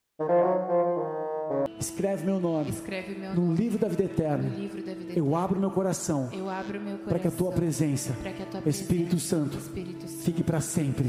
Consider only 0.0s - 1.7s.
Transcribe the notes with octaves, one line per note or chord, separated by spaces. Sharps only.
D#3
F3
F#3
F3
F3
D#3
C#3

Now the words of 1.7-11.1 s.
Escreve meu nome Escreve meu no nome livro da vida no eterna. livro da vida Eu abro meu coração Eu abro meu coração para que a tua presença, a tua Espírito presença, Santo, Espírito Santo, fique para sempre.